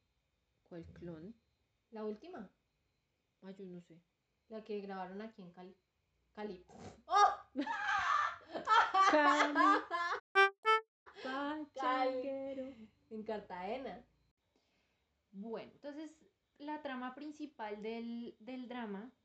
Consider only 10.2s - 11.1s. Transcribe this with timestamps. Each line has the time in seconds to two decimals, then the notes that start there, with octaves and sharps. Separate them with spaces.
10.35 G4
10.66 A4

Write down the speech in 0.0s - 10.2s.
¿Cuál clon? La última. Ah, yo no sé. La que grabaron aquí en Cali. Cali. ¡Oh! Cali,